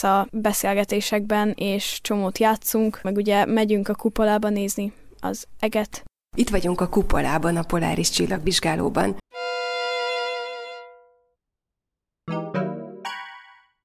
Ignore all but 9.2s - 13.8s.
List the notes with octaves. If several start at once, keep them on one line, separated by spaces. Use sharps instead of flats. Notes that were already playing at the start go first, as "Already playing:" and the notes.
B4 F5
E3 G#3 D#4 G4
D#3 F#3 G3 A#3 E4
G5 A#5 B5 C#6 F#6 G#6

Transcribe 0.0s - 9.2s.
a beszélgetésekben, és csomót játszunk, meg ugye megyünk a kupolába nézni az eget. Itt vagyunk a kupolában, a Poláris csillagvizsgálóban.